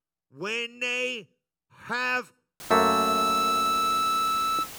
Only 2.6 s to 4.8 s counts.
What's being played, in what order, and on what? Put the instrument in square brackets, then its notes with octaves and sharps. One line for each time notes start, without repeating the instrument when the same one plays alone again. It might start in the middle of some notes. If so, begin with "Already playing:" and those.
[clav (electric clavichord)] F#2 A3 A#3 [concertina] E6